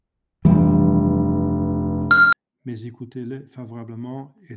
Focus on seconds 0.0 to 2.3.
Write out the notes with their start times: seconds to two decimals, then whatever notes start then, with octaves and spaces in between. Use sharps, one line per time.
0.45 F1 G2 E3 G3
2.11 F6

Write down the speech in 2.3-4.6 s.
mais écoutez-les favorablement et